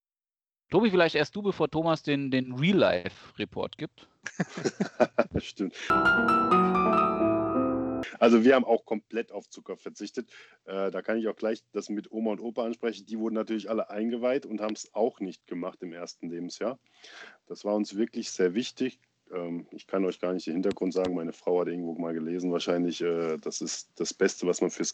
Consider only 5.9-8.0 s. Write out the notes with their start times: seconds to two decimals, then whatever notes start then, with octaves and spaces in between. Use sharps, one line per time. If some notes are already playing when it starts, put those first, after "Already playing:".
Already playing: C2 F#3 E6 F6
6.05 F6
6.17 A#3
6.28 E6
6.51 F#3 D#6
6.75 D6
6.85 A3
6.93 E6
6.97 D#6
7.20 A2
7.55 C4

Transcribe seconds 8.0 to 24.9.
Also wir haben auch komplett auf Zucker verzichtet. Äh, da kann ich auch gleich das mit Oma und Opa ansprechen. Die wurden natürlich alle eingeweiht und haben es auch nicht gemacht im ersten Lebensjahr. Das war uns wirklich sehr wichtig. Ähm, ich kann euch gar nicht den Hintergrund sagen. Meine Frau hat irgendwo mal gelesen, wahrscheinlich, äh, das ist das Beste, was man fürs